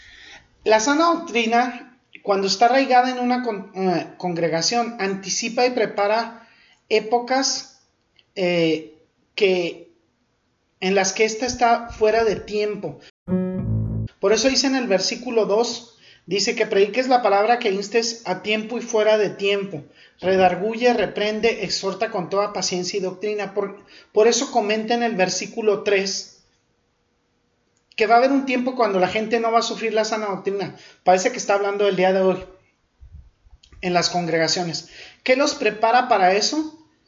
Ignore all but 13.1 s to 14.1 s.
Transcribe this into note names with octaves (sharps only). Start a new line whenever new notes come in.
F#3
A1